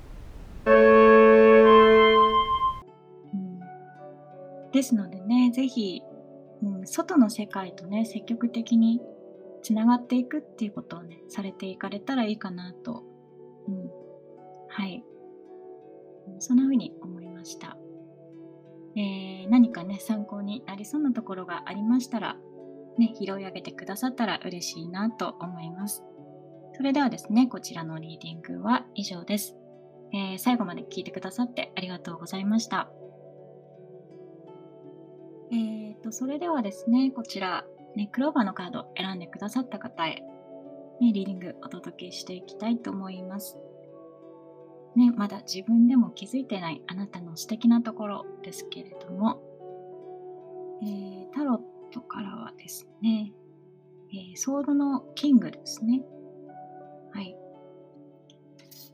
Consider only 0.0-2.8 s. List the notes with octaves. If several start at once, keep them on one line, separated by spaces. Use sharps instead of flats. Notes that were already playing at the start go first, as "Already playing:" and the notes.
A3 C#5
C6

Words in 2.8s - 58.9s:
うん、ですのでね、ぜひ、うん、外の世界とね、積極的につながっていくっていうことをね、されていかれたらいいかなと、うん、はい。そんな風に思いました。えー、何かね、参考になりそうなところがありましたら、ね、拾い上げてくださったら嬉しいなと思います。それではですね、こちらのリーディングは以上です。えー、最後まで聞いてくださってありがとうございました。えーと、それではですね、こちら、ね、クローバーのカードを選んでくださった方へ、ね、リーディングお届けしていきたいと思います。ね、まだ自分でも気づいてないあなたの素敵なところですけれども、えー、タロットからはですね、えー、ソードのキングですね。